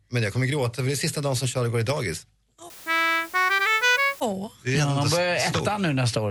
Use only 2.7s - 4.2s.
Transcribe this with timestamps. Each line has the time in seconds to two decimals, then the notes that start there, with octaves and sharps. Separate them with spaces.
2.88 E4
3.34 F#4
3.50 G4
3.60 G4
3.66 A4
3.82 B4
3.98 C#5